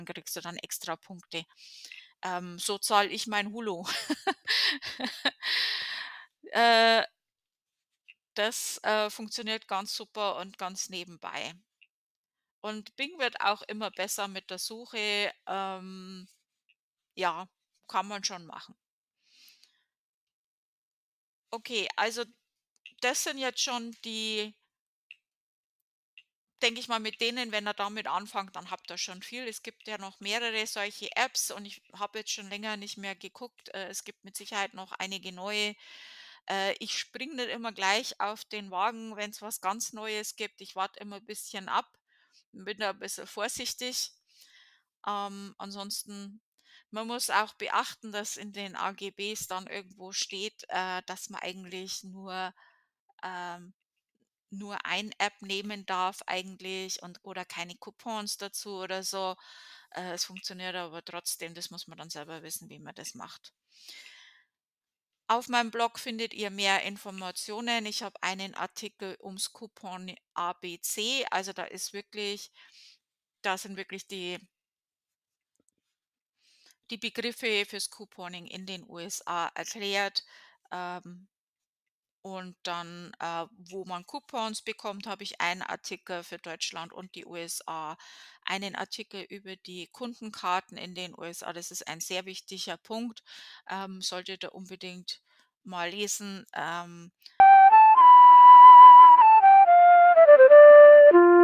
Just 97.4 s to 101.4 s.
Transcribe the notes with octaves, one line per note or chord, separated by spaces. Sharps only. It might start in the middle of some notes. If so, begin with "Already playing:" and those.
Already playing: G5
A5
C6
B5
B5
A5
G5
F5
E5
D5
C5
D5
F4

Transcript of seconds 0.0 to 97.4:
kriegst du dann extra Punkte. Ähm, so zahle ich mein Hulu. Äh das, äh, funktioniert ganz super und ganz nebenbei. Und Bing wird auch immer besser mit der Suche, ähm, ja, kann man schon machen. Okay, also das sind jetzt schon die denke ich mal, mit denen wenn ihr damit anfangt, dann habt ihr schon viel. Es gibt ja noch mehrere solche Apps und ich habe jetzt schon länger nicht mehr geguckt. Äh, es gibt mit Sicherheit noch einige neue. Äh, ich springe nicht immer gleich auf den Wagen, wenn's was ganz Neues gibt. Ich warte immer bisschen ab, bin da 'n bisschen vorsichtig. Ähm, ansonsten man muss auch beachten, dass in den AGBs dann irgendwo steht, äh, dass man eigentlich nur ähm, nur ein App nehmen darf eigentlich und oder keine Coupons dazu oder so. Äh, es funktioniert aber trotzdem, das muss man dann selber wissen, wie man das macht. Auf meinem Blog findet ihr mehr Informationen. Ich habe einen Artikel ums Coupon ABC, also da ist wirklich da sind wirklich die die Begriffe fürs Couponing in den USA erklärt, ähm, und dann, äh, wo man Coupons bekommt, habe ich einen Artikel für Deutschland und die USA, einen Artikel über die Kundenkarten in den USA. Das ist ein sehr wichtiger Punkt, ähm, solltet ihr unbedingt mal lesen. Ähm,